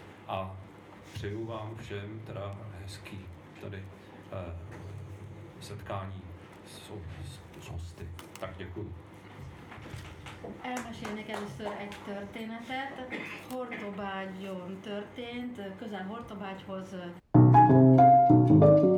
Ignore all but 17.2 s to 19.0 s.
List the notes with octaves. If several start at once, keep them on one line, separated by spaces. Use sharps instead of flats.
B1
G#5
C3
F5
B1
G#1
D5
F#3